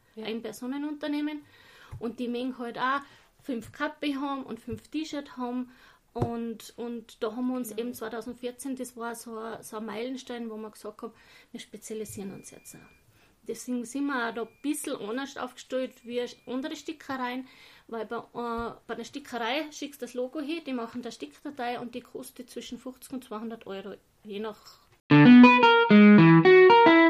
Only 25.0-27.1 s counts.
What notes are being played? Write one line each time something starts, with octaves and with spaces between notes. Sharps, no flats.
D3
B3
B4
A#4
G#3
E3
F#4
A#4
E4